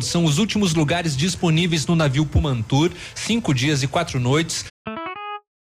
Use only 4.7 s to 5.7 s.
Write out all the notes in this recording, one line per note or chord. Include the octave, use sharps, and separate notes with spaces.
A3
E4
F#4
G#4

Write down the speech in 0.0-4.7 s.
São os últimos lugares disponíveis no navio Pumantur. Cinco dias e quatro noites.